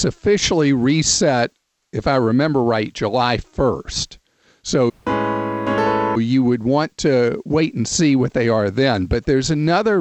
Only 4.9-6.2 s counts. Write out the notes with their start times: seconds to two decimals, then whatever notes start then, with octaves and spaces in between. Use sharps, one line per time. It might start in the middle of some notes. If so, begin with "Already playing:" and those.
5.07 A2 G#3 C#4 B4
5.66 A2 G#3 C#4 C#5
5.78 A4
5.86 B4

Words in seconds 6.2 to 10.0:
you would want to wait and see what they are then. But there's another